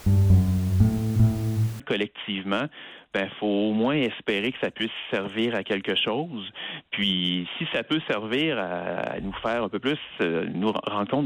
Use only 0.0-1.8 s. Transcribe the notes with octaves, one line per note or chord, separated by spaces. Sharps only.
G2
F#2
A2
A2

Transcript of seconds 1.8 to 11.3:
collectivement, ben faut au moins espérer que ça puisse servir à quelque chose. Puis si ça peut servir à, nous faire un peu plus euh, nous rendre compte